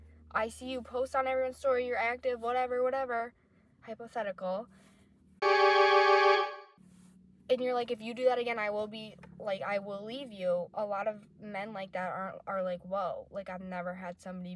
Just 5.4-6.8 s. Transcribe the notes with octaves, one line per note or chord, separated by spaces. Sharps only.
G4 G#4 D5 C#6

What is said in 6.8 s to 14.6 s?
And you're like, if you do that again, I will be like, I will leave you. A lot of men like that are are like, whoa, like I've never had somebody